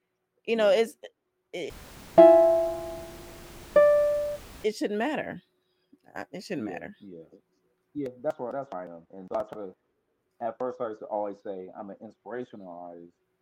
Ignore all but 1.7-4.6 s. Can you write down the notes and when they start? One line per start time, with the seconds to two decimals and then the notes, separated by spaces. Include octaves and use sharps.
2.18 E4 F4 E5 G#5
3.76 D5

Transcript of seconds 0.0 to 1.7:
you know it's it,